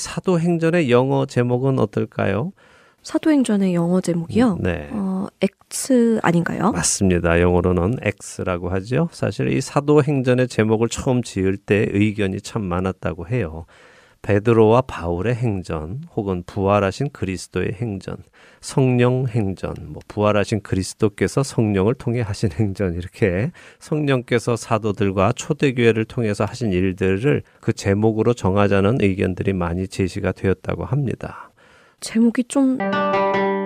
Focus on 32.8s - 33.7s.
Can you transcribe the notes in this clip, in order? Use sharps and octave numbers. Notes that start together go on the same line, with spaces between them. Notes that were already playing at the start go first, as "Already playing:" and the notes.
Already playing: G3 G4
D4
G3
G3